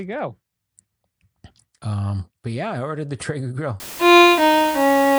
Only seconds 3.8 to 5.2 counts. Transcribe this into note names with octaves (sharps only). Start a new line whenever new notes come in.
F4
D#4
C#4